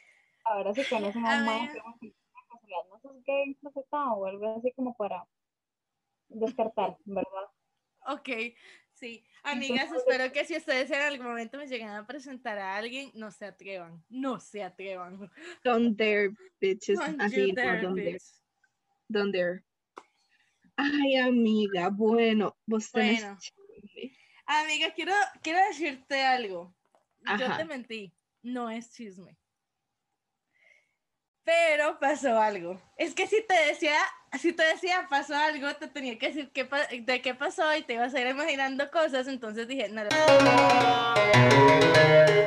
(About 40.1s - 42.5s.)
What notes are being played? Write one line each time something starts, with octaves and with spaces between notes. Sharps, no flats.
D#4
C#4
C#4
B3
C#4
B3
A#3
G#3
B2
C#3
D#3
E3
D#3
G#3